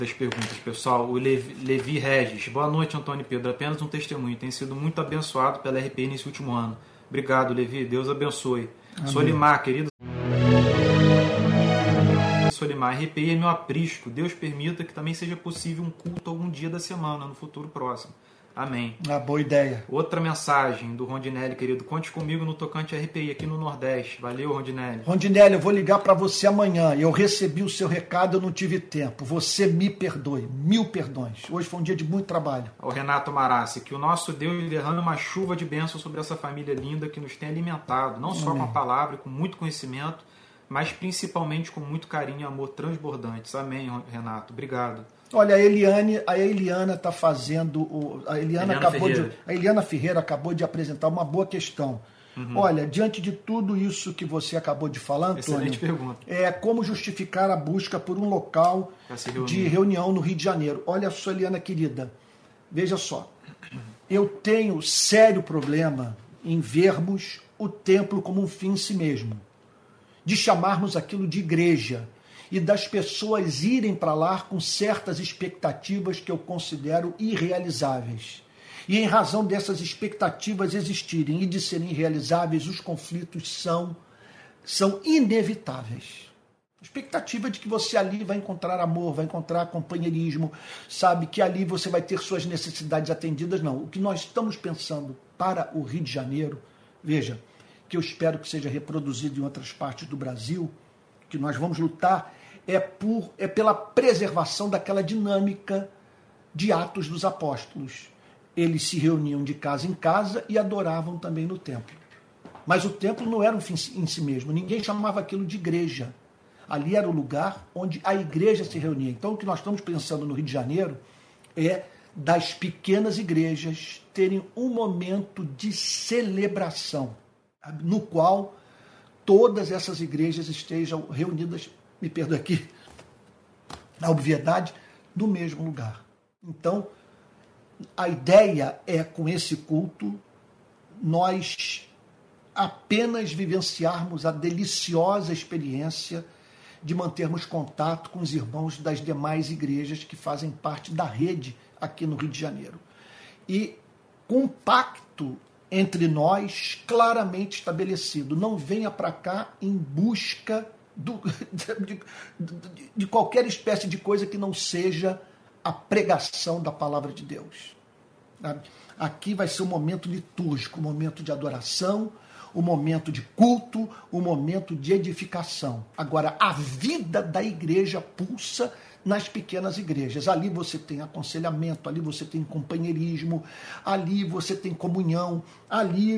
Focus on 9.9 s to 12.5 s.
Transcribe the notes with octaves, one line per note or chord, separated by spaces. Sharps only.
E2 B2
A4 C#5
G#2 D#3 B4 D#5
A2 E3 C#5 E5
D#5 F#5
G#2 D#3 E5 G#5
E5 G#5